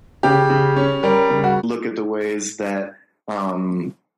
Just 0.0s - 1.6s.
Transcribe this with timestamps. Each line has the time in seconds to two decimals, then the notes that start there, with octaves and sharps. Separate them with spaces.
0.23 C#3 G4
0.50 C#3
0.77 C#4
1.03 G3 A#4
1.30 C#3
1.44 F#4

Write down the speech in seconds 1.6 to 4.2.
look at the ways that um,